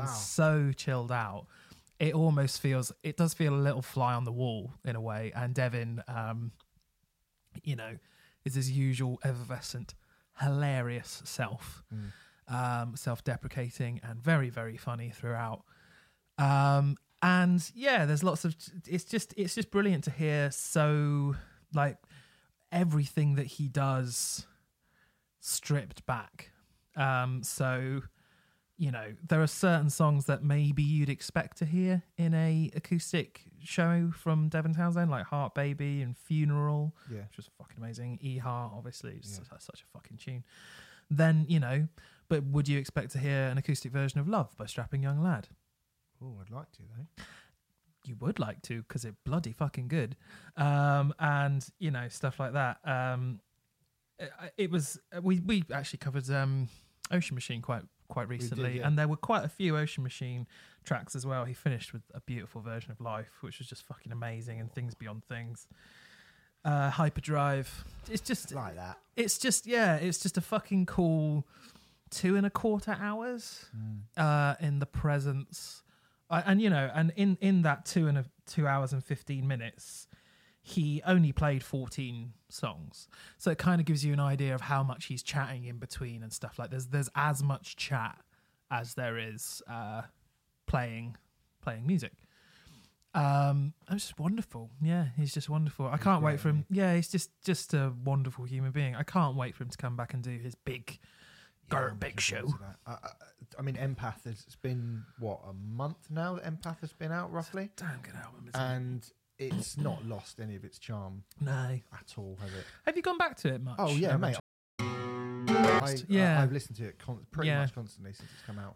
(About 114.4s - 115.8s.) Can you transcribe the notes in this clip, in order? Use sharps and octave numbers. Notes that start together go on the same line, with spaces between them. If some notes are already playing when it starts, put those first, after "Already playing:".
B2
A3 A#3 G4
A2 F3 F#3 A3 F#4